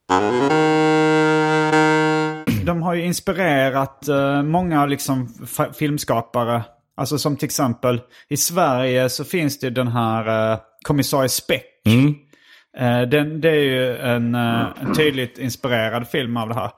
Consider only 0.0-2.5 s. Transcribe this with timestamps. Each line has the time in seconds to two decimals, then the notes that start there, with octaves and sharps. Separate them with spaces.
0.10 F#2
0.20 G#2
0.30 B2
0.40 C#3
0.50 D#3
1.72 D#3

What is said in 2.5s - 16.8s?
de har ju inspirerat eh, många liksom filmskapare. Alltså som till exempel i Sverige så finns det ju den här uh, Kommissarie Speck. Mm. Eh, den, det är ju en, eh, en tydligt inspirerad film av det här.